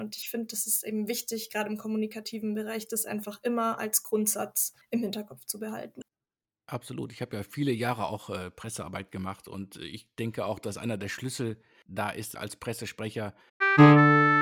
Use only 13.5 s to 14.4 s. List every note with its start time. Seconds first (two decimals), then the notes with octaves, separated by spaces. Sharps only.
13.61 G4
13.78 D3 G#4
13.97 A4